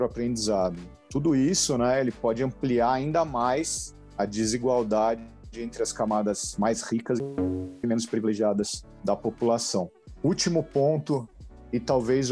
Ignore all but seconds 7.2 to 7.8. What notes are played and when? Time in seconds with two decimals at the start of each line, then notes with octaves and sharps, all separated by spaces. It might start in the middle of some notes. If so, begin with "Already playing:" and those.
Already playing: C#3
7.38 F#2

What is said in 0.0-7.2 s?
o aprendizado. Tudo isso, né? Ele pode ampliar ainda mais a desigualdade entre as camadas mais ricas